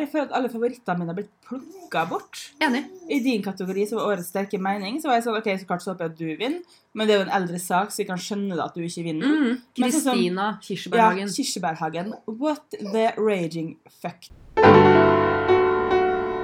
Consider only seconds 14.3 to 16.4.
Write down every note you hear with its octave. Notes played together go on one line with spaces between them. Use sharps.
A4
G2 D3 A3 G4 B4
F#4 A4
F#4
E4
F#4
F#4